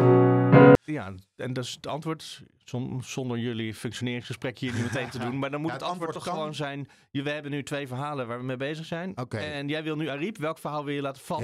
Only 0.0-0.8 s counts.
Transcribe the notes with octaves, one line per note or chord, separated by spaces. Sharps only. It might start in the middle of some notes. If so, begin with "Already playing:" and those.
Already playing: B2 F#3 C#4 G#4
C#3 G#3 B3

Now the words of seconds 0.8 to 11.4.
Ja, en dat is het antwoord. Zon- zonder jullie functioneringsgesprek hier niet meteen te doen. Maar dan moet Ja, het, het antwoord, antwoord toch kan- gewoon zijn: je- we hebben nu twee verhalen waar we mee bezig zijn. Oké. En jij wil nu Ariep. Welk verhaal wil je laten vallen?